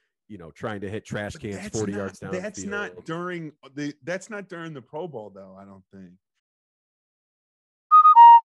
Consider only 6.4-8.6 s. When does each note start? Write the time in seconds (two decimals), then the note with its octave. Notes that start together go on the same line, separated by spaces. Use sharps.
7.92 D#6
8.03 D#6
8.15 A#5